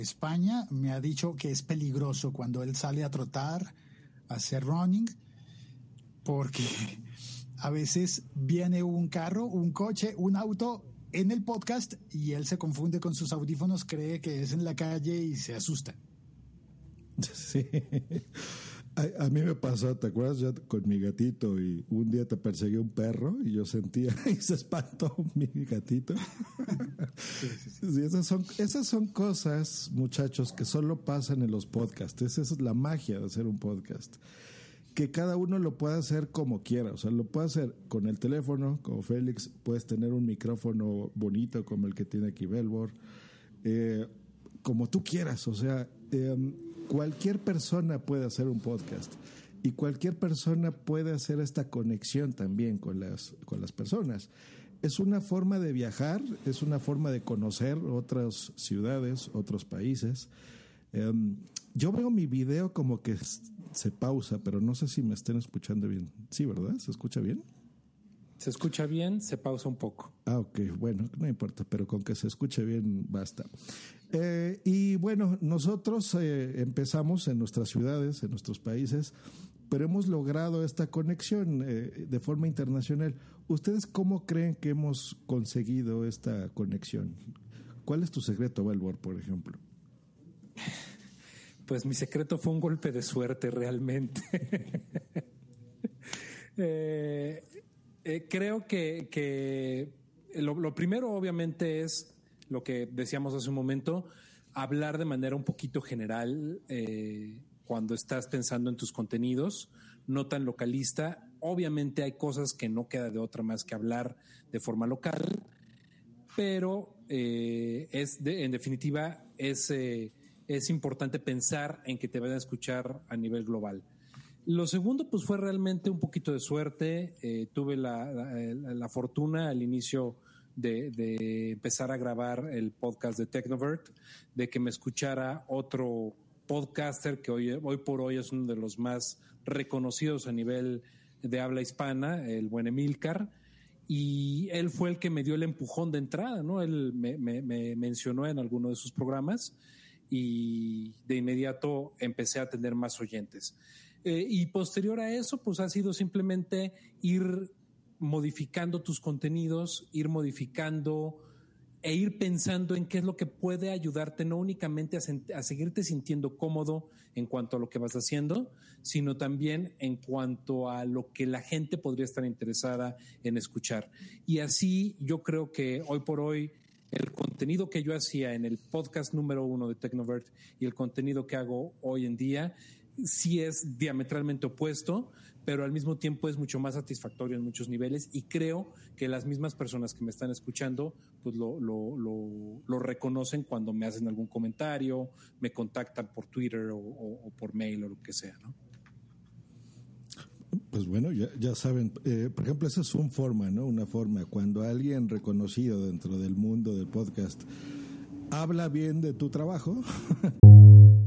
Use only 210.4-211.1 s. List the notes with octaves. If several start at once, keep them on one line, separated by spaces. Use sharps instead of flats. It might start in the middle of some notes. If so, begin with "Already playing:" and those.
G#2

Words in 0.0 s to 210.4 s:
España me ha dicho que es peligroso cuando él sale a trotar, a hacer running, porque a veces viene un carro, un coche, un auto en el podcast y él se confunde con sus audífonos, cree que es en la calle y se asusta. Sí. A, mí me pasó, ¿te acuerdas? Yo con mi gatito y un día te perseguía un perro y yo sentía y se espantó mi gatito. Sí, esas, son, esas son cosas, muchachos, que solo pasan en los podcasts. Esa es la magia de hacer un podcast. Que cada uno lo pueda hacer como quiera. O sea, lo puede hacer con el teléfono, como Félix. Puedes tener un micrófono bonito como el que tiene aquí Belbor. Eh, como tú quieras. O sea, eh, cualquier persona puede hacer un podcast y cualquier persona puede hacer esta conexión también con las, con las personas. Es una forma de viajar, es una forma de conocer otras ciudades, otros países. Em, yo veo mi video como que se pausa, pero no sé si me estén escuchando bien. Sí, ¿verdad? ¿Se escucha bien? Se escucha bien, se pausa un poco. Ah, ok, bueno, no importa, pero con que se escuche bien basta. Eh, y bueno, nosotros eh, empezamos en nuestras ciudades, en nuestros países, pero hemos logrado esta conexión eh, de forma internacional. ¿Ustedes cómo creen que hemos conseguido esta conexión? ¿Cuál es tu secreto, Belbor, por ejemplo? Pues mi secreto fue un golpe de suerte realmente. creo que, lo primero obviamente es lo que decíamos hace un momento, hablar de manera un poquito general eh, cuando estás pensando en tus contenidos, no tan localista. Obviamente hay cosas que no queda de otra más que hablar de forma local, pero eh, es en definitiva es, eh, es importante pensar en que te vayan a escuchar a nivel global. Lo segundo, pues fue realmente un poquito de suerte. tuve la, la, fortuna al inicio de, empezar a grabar el podcast de Technovert, de que me escuchara otro podcaster que hoy, hoy por hoy es uno de los más reconocidos a nivel de habla hispana, el buen Emilcar, y él fue el que me dio el empujón de entrada, ¿no? Él me, mencionó en alguno de sus programas y de inmediato empecé a tener más oyentes. Eh, y posterior a eso, pues ha sido simplemente ir modificando tus contenidos, ir modificando e ir pensando en qué es lo que puede ayudarte, no únicamente a, seguirte sintiendo cómodo en cuanto a lo que vas haciendo, sino también en cuanto a lo que la gente podría estar interesada en escuchar. Y así yo creo que hoy por hoy el contenido que yo hacía en el podcast número uno de Technovert y el contenido que hago hoy en día sí es diametralmente opuesto, pero al mismo tiempo es mucho más satisfactorio en muchos niveles y creo que las mismas personas que me están escuchando pues lo, lo, reconocen cuando me hacen algún comentario, me contactan por Twitter o, por mail o lo que sea, ¿no? Pues bueno, ya, ya saben, eh, por ejemplo, esa es una forma, ¿no? Una forma, cuando alguien reconocido dentro del mundo del podcast habla bien de tu trabajo,